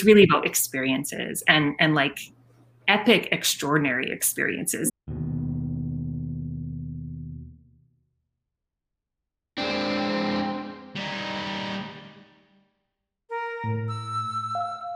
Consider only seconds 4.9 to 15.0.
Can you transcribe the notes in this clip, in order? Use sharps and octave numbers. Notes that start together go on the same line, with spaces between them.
D#2 B2
G#3 C4 D4
G3 D#4
A#4
A2
E6
F5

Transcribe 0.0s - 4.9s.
really about experiences and and like epic extraordinary experiences,